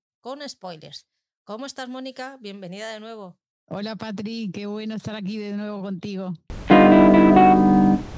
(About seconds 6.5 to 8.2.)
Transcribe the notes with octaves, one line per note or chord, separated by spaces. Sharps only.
D3 G3 B3 D#4 F4
E4
E4
F#4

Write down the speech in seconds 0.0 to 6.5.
con spoilers. ¿Cómo estás, Mónica? Bienvenida de nuevo. Hola, Patri, qué bueno estar aquí de nuevo contigo.